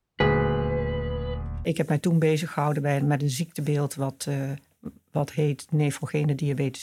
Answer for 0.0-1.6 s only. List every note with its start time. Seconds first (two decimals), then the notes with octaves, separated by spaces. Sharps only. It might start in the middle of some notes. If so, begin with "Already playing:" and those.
0.20 D#1 D2 G#4 B4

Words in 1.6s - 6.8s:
ik heb mij toen bezig gehouden bij, met een ziektebeeld wat, uh, wat heet nefrogene diabetes